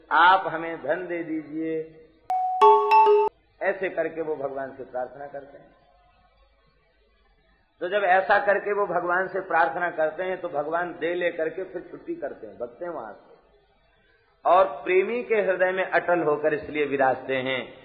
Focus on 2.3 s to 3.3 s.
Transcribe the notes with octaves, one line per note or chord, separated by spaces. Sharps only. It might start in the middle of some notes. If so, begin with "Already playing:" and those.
Already playing: F#5
G#4 A5 C#6
A5
G#4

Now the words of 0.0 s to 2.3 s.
आप हमें धन दे दीजिए।